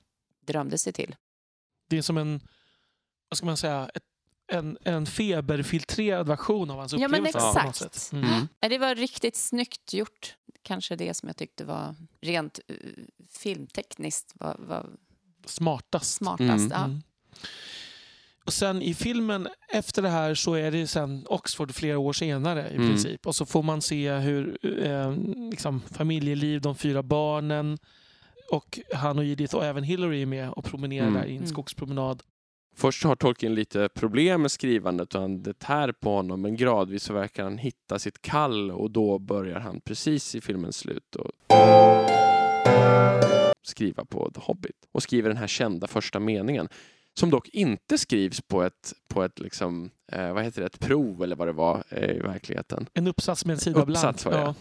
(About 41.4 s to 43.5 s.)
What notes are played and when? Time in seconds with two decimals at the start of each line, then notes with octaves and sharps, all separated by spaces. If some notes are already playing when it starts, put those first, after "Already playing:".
41.50 A2 F3 A3 G5
42.08 F5
42.65 B2 G3 B3
43.22 D5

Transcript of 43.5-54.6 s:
skriva på The Hobbit och skriver den här kända första meningen som dock inte skrivs på ett, på ett liksom, eh, vad heter det, ett prov eller vad det var eh, i verkligheten. En uppsats med en sida Uppsats var blank.